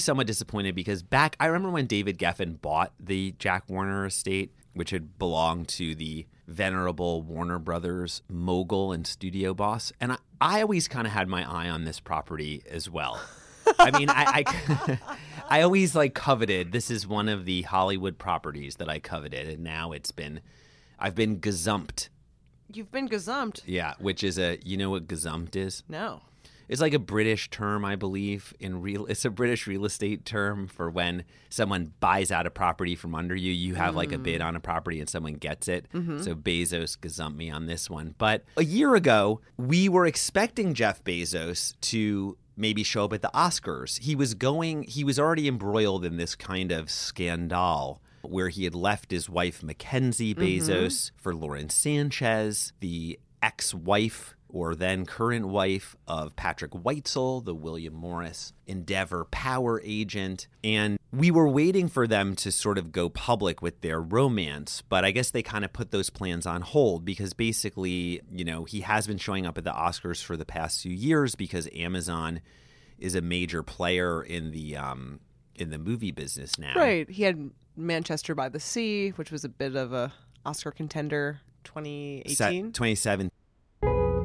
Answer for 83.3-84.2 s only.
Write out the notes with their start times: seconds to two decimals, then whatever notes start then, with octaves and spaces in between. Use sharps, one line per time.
83.83 B1 F2 G#4 B4